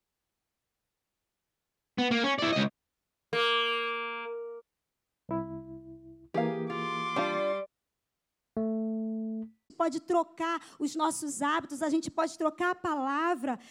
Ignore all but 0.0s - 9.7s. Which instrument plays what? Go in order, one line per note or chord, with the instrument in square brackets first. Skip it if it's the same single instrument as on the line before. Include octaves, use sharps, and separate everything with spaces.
[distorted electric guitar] B3
A#3
C#4
E4 D5
C#2 D#5
[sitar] A#3
[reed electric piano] C2 E4
[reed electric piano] E3 A#3 [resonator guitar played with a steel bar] G4 [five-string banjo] G#4 F5
[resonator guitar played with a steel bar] F4 [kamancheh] C6 D6
[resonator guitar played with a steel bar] G3 [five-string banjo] D4 F4
[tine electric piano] A3